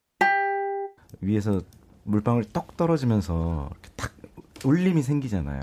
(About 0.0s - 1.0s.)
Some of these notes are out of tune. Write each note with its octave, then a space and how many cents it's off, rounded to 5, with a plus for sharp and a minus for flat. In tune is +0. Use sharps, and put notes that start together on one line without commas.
G4 +20